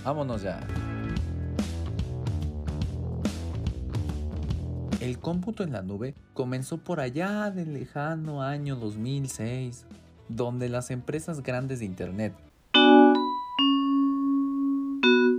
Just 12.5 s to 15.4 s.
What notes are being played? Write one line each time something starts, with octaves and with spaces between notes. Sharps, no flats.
B3 D4 F#4 D5 G#5
B5
C#4
B3 F#4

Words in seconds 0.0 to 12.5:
Vámonos ya. El cómputo en la nube comenzó por allá del lejano año 2006, donde las empresas grandes de Internet,